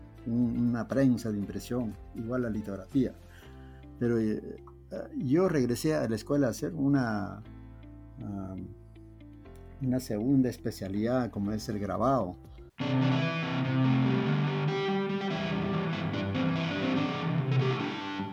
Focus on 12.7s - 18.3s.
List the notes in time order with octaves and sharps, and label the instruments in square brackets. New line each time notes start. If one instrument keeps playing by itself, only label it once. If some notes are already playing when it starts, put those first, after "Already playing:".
[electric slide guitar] C3 D4
E3 D4
E4
E3
C3
C3
A3
G3
D3
G3
G3 G4
G3
G3
G4
E2 E4
G3
E3
G2 E4
G2 D4
E3 C4
G2 E4
D4
G3
C4
E3 D4
C3
C3
A4
A3 G4
E4
G3 D4
G2